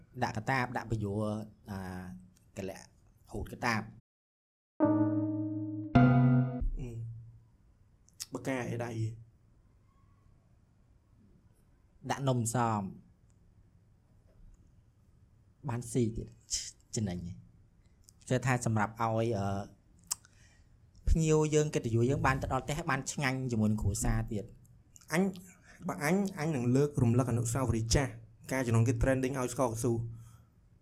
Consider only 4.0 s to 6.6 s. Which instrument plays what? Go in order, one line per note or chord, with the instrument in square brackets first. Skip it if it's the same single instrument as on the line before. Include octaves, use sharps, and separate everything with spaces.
[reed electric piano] A2 D4 D#4
[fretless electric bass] C3 B3 [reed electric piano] F5